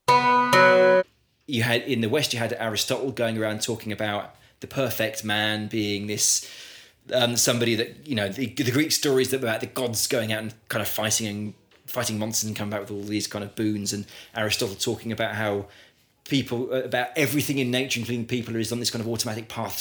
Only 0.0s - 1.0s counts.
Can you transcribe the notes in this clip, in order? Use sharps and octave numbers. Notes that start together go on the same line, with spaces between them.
B3
F#3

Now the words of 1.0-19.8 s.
you had in the West, you had Aristotle going around talking about the perfect man being this um, somebody that you know the, the Greek stories that about the gods going out and kind of fighting and fighting monsters and coming back with all these kind of boons and Aristotle talking about how people uh, about everything in nature including people is on this kind of automatic path